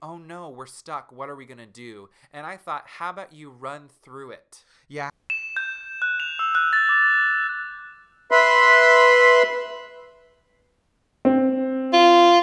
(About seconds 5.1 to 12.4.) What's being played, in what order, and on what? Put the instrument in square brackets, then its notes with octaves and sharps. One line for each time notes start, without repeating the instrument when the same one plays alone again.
[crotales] E7
G6
F#6
F7
E6
F#6
A6
D6
[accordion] B4 E5 B5 C6
[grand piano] C4
[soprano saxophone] F4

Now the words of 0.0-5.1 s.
"Oh no, we're stuck. What are we gonna do?" And I thought, "How about you run through it?" Yeah,